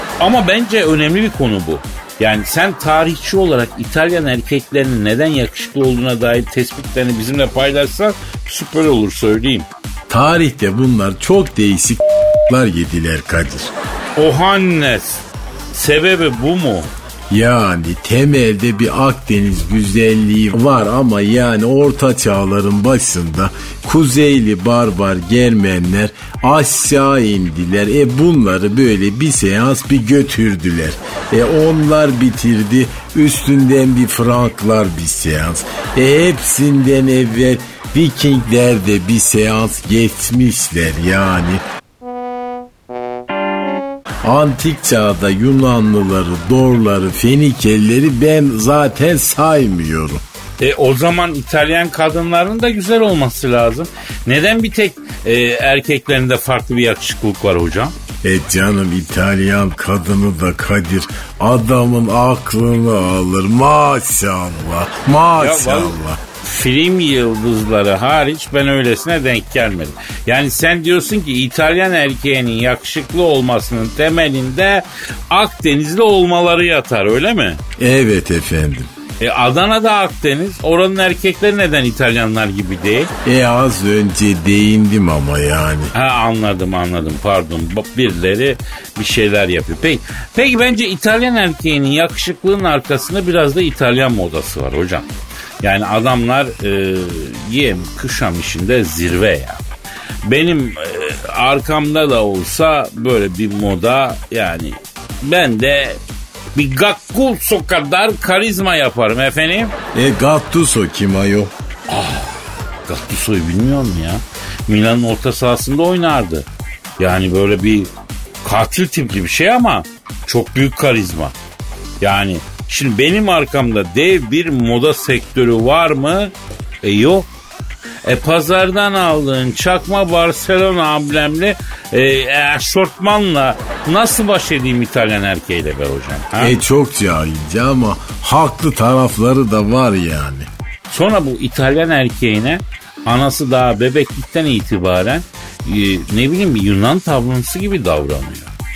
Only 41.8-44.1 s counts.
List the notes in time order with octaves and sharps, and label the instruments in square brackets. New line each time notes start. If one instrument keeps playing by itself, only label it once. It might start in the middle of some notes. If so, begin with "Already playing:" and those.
[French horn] B3
B2
[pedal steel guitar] G3 D4 F4 [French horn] D5
[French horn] C#4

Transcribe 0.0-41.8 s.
Ama bence önemli bir konu bu. Yani sen tarihçi olarak İtalyan erkeklerinin neden yakışıklı olduğuna dair tespitlerini bizimle paylaşsan süper olur söyleyeyim. Tarihte bunlar çok değişik yediler Kadir. O Hannes. Sebebi bu mu? Yani temelde bir Akdeniz güzelliği var ama yani orta çağların başında Kuzeyli barbar Germenler aşağı indiler. E bunları böyle bir seans bir götürdüler. E onlar bitirdi üstünden bir Franklar bir seans. E hepsinden evvel Vikingler de bir seans geçmişler yani.